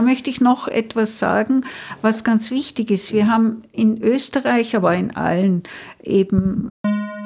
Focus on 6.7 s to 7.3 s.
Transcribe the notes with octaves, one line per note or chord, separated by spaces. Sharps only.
G#3